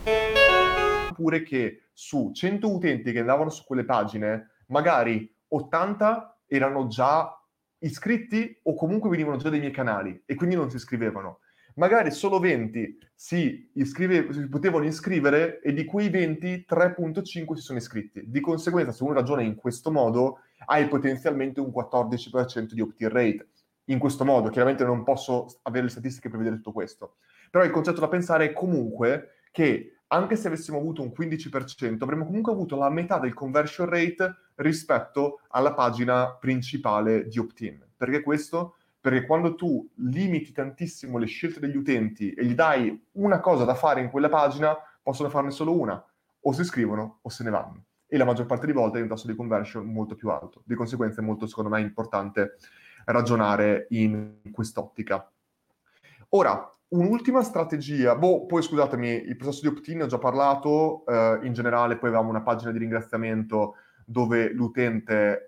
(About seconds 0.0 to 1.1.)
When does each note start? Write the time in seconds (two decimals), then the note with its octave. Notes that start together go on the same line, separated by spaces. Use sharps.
0.07 A3
0.35 C#5
0.48 F#4
0.76 G#4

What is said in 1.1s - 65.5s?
pure che su 100 utenti che andavano su quelle pagine, magari 80 erano già iscritti o comunque venivano già dai miei canali e quindi non si iscrivevano. Magari solo 20 si, iscrive, si potevano iscrivere e di quei 20 3.5 si sono iscritti. Di conseguenza, se uno ragiona in questo modo, hai potenzialmente un 14% di opt-in rate in questo modo. Chiaramente non posso avere le statistiche per vedere tutto questo. Però il concetto da pensare è comunque che anche se avessimo avuto un 15%, avremmo comunque avuto la metà del conversion rate rispetto alla pagina principale di opt-in. Perché questo? Perché quando tu limiti tantissimo le scelte degli utenti e gli dai una cosa da fare in quella pagina, possono farne solo una. O si iscrivono o se ne vanno. E la maggior parte delle volte hai un tasso di conversion molto più alto. Di conseguenza è molto, secondo me, importante ragionare in quest'ottica. Ora, un'ultima strategia, boh, poi scusatemi, il processo di opt-in ho già parlato, eh, in generale poi avevamo una pagina di ringraziamento dove l'utente